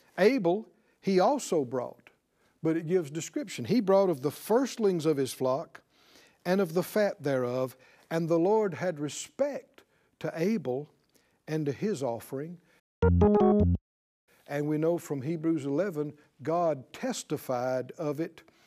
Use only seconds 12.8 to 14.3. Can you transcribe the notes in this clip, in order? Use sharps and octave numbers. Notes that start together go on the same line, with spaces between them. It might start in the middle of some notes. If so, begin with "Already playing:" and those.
F2 A#4
G#3 G#4
G#4
G#3 F#4
F2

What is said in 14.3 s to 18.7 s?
And we know from Hebrews 11, God testified of it